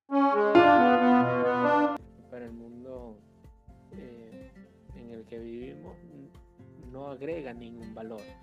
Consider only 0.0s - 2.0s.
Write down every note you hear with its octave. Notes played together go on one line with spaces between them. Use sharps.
C#4
G#3
D4 F4
B3
B3
B2
B3
D4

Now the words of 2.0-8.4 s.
para el mundo eh, en el que vivimos, no agrega ningún valor.